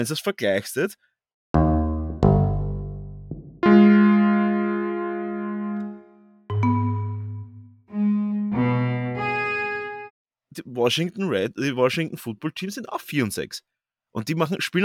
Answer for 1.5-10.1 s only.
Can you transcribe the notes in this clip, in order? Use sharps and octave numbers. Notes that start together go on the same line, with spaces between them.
D#2
G1
G#3 F4
G#2
B3
G#3
B2
G#4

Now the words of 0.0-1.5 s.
du das vergleichst,